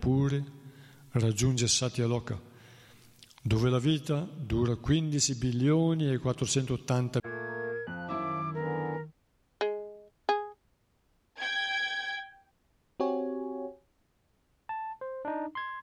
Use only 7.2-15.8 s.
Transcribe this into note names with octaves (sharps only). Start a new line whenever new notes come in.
A#2 A3 A#3 G#6
A#4
F2 F3 F#6
F#2 D#3 E4 E5 D6
D3 E3 B3 A#4
G#3
G#4
G5 G#6
C4 F#4 G4 C#5 G#5
A5
C5
D4 D#4
C6 G#6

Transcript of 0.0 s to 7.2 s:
pure raggiunge Satyaloka dove la vita dura 15 bilioni e 480